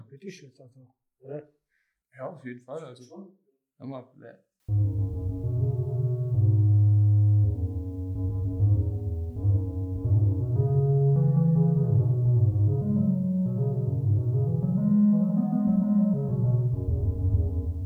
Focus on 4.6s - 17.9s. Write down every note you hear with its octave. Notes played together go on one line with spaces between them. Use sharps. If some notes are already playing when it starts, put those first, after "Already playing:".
G#2
F#2
F#2
F#2
F#2
B2
C#3
B2
C#3
B2
G#2
E2
F#2
F#2
F#2
F#2
G#2
E2
F#2
G#2
F#2
F#2
B2
G#2
F#2
B2
C#3
E3
E3
C#3
C#3
B2
G#2
B2
B2
G#2
G#2
C#3
G#3
F#3
B2
C#3
B2
F#2
G#2
B2
C#3
E3
F#3
G#3
E3
F#3
G#3
B3
G#3
F#3
G#3
F#3
C#3
B2
B2
F#2
E2
F#2
F#2
F#2
E2
F#2